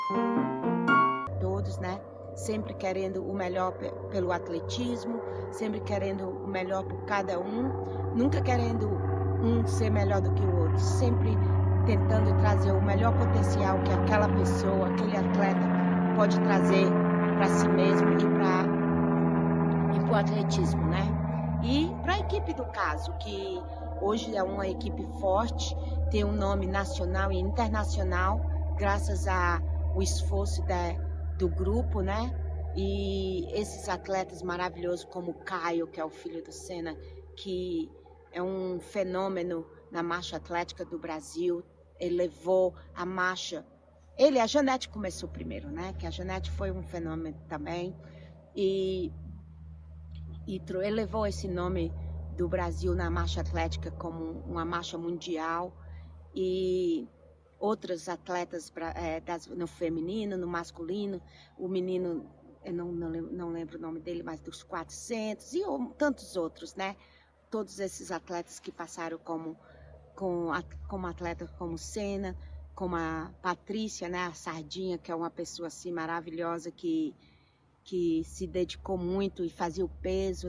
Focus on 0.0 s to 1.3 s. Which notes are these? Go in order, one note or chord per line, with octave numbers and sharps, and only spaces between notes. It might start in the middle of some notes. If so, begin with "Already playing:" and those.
Already playing: C6
G3 A#3
C3
F3 A#3
C3 C#6 F6